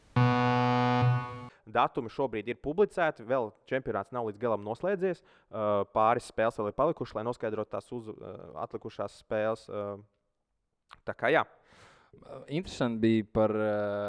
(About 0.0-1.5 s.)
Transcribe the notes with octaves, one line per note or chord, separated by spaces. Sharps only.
B2